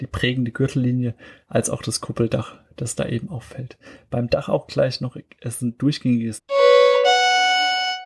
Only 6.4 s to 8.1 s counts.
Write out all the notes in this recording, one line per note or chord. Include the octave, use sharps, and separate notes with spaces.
B4 C#5
F#5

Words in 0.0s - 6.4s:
die prägende Gürtellinie, als auch das Kuppeldach, das da eben auffällt. Beim Dach auch gleich noch, ist ein durchgängiges